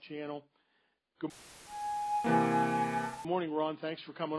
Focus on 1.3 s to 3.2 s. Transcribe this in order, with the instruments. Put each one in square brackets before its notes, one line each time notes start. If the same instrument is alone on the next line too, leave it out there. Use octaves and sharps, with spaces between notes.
[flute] G#5
[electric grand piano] C3 E3 A#3
[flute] A5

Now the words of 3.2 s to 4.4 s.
morning, Ron. Thanks for coming